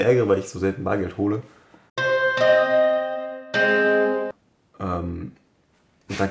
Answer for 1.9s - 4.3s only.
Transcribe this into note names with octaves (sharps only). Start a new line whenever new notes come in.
C5
C4 D#5
G#3 C4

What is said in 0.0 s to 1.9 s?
ärgere, weil ich so selten Bargeld hole.